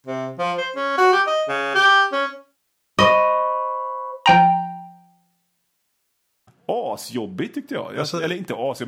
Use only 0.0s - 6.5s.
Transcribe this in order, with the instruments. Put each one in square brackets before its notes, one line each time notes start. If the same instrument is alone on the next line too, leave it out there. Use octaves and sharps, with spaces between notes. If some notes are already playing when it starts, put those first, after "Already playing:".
[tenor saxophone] C3
F3
C5
C#4
F#4
G4
D#5
C#3
G4
C#4
[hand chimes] C5 B5 C#6 [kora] D#5
[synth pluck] F3 G5 A#5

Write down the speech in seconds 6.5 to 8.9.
asjobbigt tyckte jag. jag Alltså- eller inte asjobbigt,